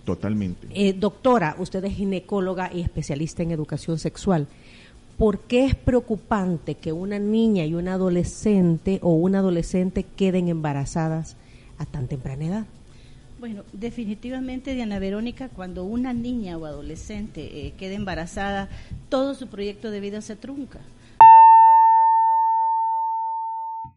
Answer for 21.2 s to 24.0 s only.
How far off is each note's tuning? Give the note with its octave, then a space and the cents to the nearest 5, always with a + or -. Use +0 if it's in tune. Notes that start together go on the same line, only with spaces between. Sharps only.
A5 +35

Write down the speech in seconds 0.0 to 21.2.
Totalmente. Eh, doctora, usted es ginecóloga y especialista en educación sexual. ¿Por qué es preocupante que una niña y una adolescente o un adolescente queden embarazadas a tan temprana edad? Bueno, definitivamente, Diana Verónica, cuando una niña o adolescente eh, queda embarazada, todo su proyecto de vida se trunca.